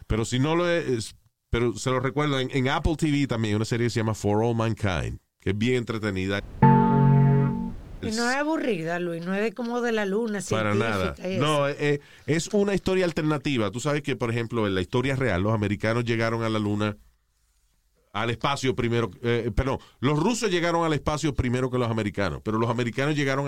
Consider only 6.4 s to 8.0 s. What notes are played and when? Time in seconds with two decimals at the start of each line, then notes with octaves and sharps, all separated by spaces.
6.62 C#3 F#3 A#3 A5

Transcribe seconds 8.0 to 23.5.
Y no es aburrida, Luis, no es de como de la luna. Para nada. No, eh, eh, es una historia alternativa. Tú sabes que, por ejemplo, en la historia real, los americanos llegaron a la luna, al espacio primero. eh, perdón, los rusos llegaron al espacio primero que los americanos, pero los americanos llegaron